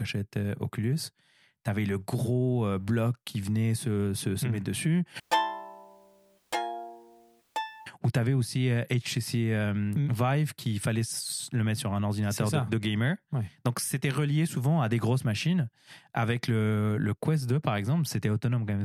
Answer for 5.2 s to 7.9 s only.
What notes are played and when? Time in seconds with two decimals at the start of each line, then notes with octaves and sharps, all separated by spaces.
5.31 G3 E4 A5 C6
6.52 A#3 F4 G#5
7.56 A5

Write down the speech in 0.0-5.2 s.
achète euh, Oculus, tu avais le gros euh, bloc qui venait se, se, se Mm. mettre dessus,